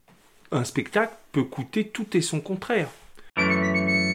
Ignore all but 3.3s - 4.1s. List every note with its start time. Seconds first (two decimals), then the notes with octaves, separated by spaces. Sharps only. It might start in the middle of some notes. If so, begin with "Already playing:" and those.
3.37 F#2 E3 A3 D7
3.50 C#7
3.62 B6
3.74 C#7
3.87 C#7